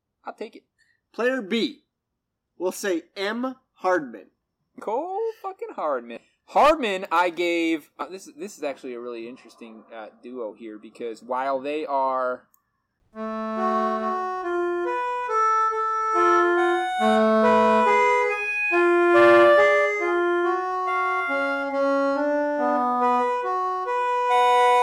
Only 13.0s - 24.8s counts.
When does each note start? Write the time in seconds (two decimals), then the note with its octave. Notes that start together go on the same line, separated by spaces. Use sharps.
13.15 A3
13.57 F#4
14.00 F#4
14.43 F4
14.85 B4
15.29 A4
15.72 A4
16.15 F4
16.57 F#5
17.00 A3
17.43 B4
17.86 G#4
18.29 G#5
18.72 F4
19.14 D5
19.58 G#4
20.00 F4
20.44 F#4
20.87 F5
21.29 C#4
21.72 C#4
22.15 D4
22.58 B3
23.01 B4
23.44 F#4
23.86 B4
24.30 F#5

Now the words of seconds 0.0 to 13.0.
I'll take it. Player B, we'll say M. Hardman. Cole fucking Hardman. Hardman, I gave. Uh, this this is actually a really interesting uh, duo here because while they are